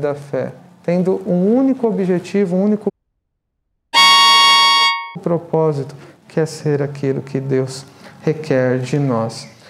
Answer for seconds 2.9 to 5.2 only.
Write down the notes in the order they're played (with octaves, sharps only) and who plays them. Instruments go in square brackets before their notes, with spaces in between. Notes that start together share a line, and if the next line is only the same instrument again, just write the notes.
[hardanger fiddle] A#5 C#6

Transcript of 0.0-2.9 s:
da fé, tendo um único objetivo, um único